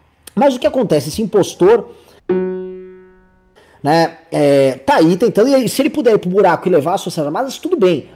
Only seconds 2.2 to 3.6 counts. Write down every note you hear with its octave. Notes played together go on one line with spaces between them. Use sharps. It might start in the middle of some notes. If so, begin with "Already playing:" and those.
F#3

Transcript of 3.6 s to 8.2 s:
né, é, tá aí tentando, e se ele puder ir pro buraco e levar as Forças Armadas, tudo bem.